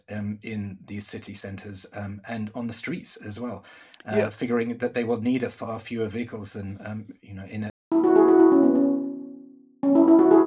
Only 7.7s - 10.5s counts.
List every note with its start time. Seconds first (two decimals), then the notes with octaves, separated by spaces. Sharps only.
7.92 E4
8.04 F#4
8.15 E4 G#4
8.28 F#4
8.39 E4
8.52 C#4
8.63 B3
8.75 C#4
9.83 C#4
9.95 E4
10.08 E4
10.19 F#4
10.31 E4 G#4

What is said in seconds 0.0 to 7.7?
um, in these city centres um, and on the streets as well, uh, yeah. figuring that they will need a far fewer vehicles than um, you know in a,